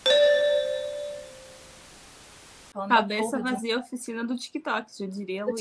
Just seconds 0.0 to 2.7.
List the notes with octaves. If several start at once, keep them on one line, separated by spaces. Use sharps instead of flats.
C5 D5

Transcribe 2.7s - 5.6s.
Falando Cabeça porra de vazia, oficina do TikTok, já diria Do Luiz.